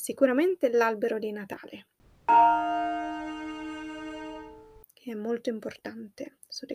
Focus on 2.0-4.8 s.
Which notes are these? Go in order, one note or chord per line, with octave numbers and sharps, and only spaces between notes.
D#4 A4 F5 G#5 A#5